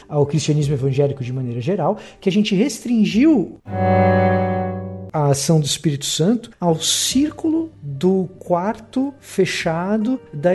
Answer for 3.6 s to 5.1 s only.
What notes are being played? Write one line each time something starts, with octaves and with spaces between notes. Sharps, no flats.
G2 F#3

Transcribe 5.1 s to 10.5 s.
a ação do Espírito Santo ao círculo do quarto fechado da